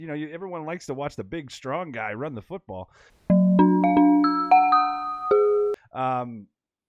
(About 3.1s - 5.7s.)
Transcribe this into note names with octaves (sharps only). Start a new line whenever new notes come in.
F#3
D4
F5
D4
E6
F#5
D#6
G#4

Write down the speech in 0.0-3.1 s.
You know, you, everyone likes to watch the big, strong guy run the football.